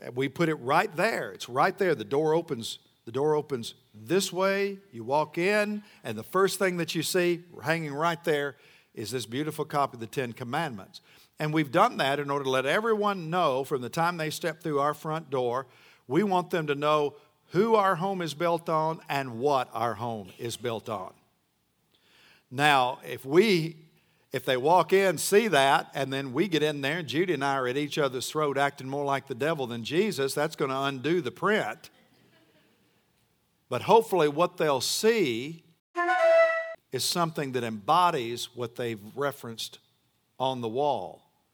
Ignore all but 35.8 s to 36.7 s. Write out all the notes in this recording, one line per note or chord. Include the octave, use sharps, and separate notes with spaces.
F4
F#5
E5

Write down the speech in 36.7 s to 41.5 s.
is something that embodies what they've referenced on the wall.